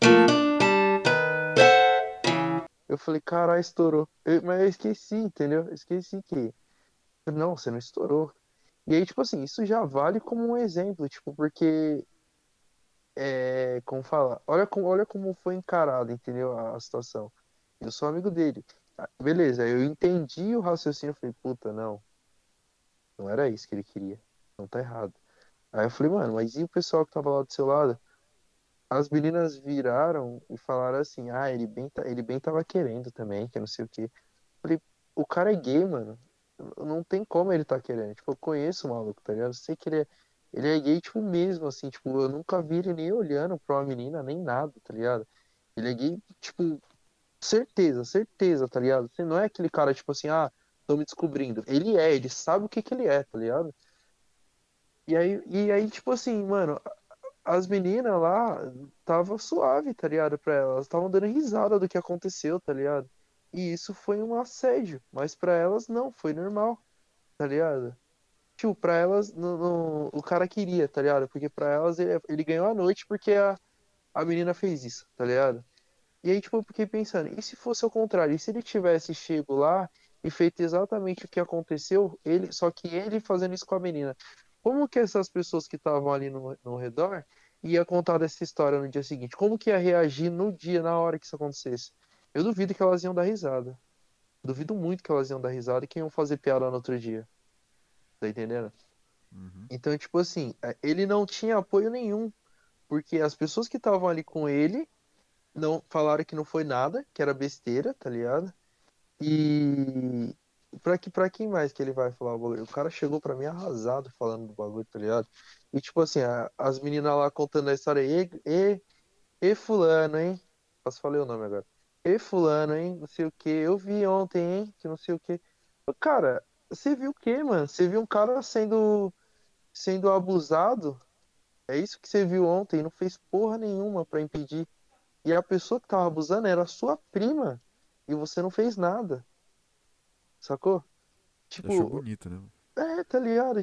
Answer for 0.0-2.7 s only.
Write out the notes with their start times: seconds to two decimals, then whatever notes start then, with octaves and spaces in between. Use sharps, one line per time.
0.02 F3 A3 A#3
0.28 D4
0.60 G3 A5
1.05 D#3 B4
1.56 A4 C5 E5 F#5
2.24 C#3 E3